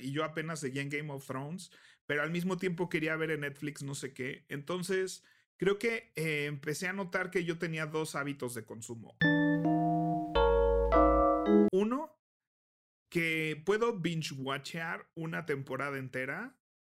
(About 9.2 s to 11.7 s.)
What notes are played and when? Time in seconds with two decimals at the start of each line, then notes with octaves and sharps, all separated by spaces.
9.21 E3 D4 A6
9.65 D#4 F5
10.35 A1 A#4 C#5 A5
10.92 D#4 B4 C#5 E5 F5 D6
11.46 G#3 E4 G#4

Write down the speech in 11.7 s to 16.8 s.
Uno, que puedo binge-watchear una temporada entera.